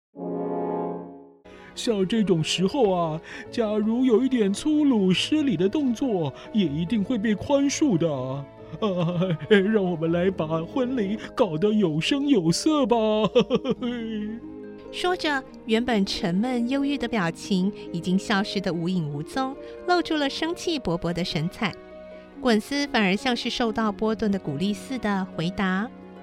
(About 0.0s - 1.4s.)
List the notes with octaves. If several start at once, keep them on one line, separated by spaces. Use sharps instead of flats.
F2 B2 F3 G#3 C#4 G#4